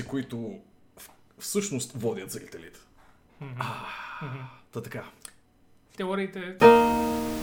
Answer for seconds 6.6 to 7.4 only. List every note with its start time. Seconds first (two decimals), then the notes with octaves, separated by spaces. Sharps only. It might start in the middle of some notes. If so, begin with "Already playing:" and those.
6.61 A#3 D#4 A#4 D#5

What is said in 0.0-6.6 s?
които всъщност водят зрителите. Та така. Теориите